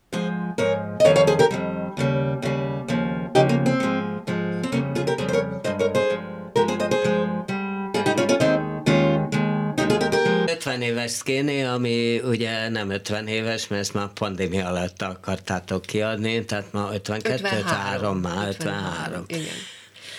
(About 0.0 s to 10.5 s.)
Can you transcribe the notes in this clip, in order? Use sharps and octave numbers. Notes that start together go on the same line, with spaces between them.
G#2 F3 G#3 G#4 C5
G#2 F3 G#3 A#4 C#5
D#5
F2 D#3 G3 C#5 F5
C#5 F5
G#4 C5
G4 A#4
F2 D#3 G3
D#2 C#3 G3
D#2 C#3 G3
D#2 C#3 F3
D#2 C#3 F3 D#4 G4
A#3
C4
G#2 F3 G#3
G#2 F3 G#3
C4
F2 C#3 G3 A#3 C#4
F4 G#4
G4 A#4
F2 C#3 G3 G#4 C5
C5
A#4 C#5
G2 F3 G#3 C5 D#5
A#4 C#5
G#4 C5
G2 F3 G#3
G2 F3 G#3 G4 A#4
G#4 C5
C5 D#5
G#4 C5
G2 F3 G#3
G#2 G3
G#2 G3 F4 G#4
D#4 G4
C#4 F4
C#4 F4
D#2 D#3 G#3 C4 D#4
D#2 D#3 G#3 C#4 F4
D#2 D#3 G#3
D#2 D#3 G#3 D#4 G4
F4 G#4
G4 A#4
G4 A#4
F3 G#3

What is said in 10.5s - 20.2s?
50 éves szkéné, ami ugye nem 50 éves, mert ezt már pandémia alatt akartátok kiadni, tehát ma 52, 53, 53 már 53. 53. Igen.